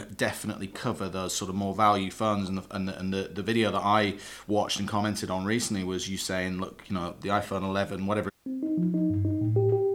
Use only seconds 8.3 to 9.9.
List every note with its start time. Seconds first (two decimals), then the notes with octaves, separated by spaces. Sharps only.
8.46 C4
8.63 D#4
8.78 F3
8.94 D#4
9.10 G2
9.25 D#4
9.41 A2
9.56 G4
9.72 G4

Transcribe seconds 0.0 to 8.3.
definitely cover those sort of more value funds. And the, and, the, and the, the video that I watched and commented on recently was you saying, look, you know, the iPhone 11, whatever